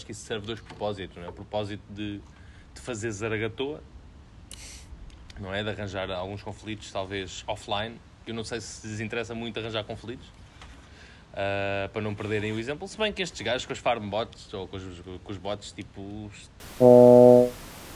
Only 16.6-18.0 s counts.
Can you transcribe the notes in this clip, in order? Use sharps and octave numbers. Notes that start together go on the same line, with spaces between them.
B2